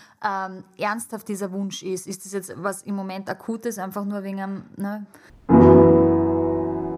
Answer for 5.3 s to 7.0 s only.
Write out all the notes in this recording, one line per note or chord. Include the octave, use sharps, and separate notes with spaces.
F#2 E3 B3 F#4